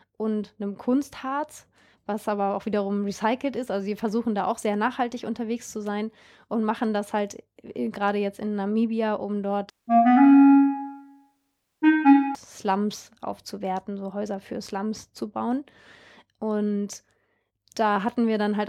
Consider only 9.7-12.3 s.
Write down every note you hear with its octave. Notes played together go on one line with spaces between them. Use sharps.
A#3
B3
C#4
D#4
C#4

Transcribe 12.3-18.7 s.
Slums aufzuwerten, so Häuser für Slums zu bauen. Und da hatten wir dann halt